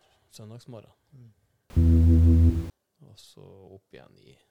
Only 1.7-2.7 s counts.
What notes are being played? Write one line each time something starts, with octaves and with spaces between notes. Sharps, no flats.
E2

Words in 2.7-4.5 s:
Og så opp igjen i